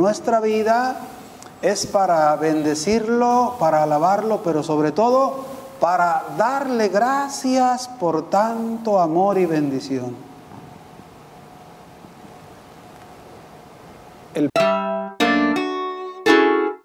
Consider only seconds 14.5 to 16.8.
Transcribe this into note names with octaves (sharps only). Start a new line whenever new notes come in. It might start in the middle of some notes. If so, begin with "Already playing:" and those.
G3 E5
F#2 A3 A#3 D4
F#4
C#4 E4 F#4 G#4 A4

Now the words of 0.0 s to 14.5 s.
nuestra vida es para bendecirlo, para alabarlo, pero sobre todo para darle gracias por tanto amor y bendición. El